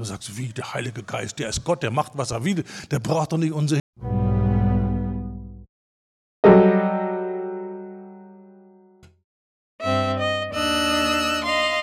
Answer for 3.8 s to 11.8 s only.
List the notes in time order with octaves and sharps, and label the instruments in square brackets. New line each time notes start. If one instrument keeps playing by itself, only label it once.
[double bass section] B1 G#2 G3 B3
[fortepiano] F#3 G3 A4 D#5
[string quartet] G2 C4 E5
D#5
D#2 D4 D#5 E6 F#6
D#5 F5 C6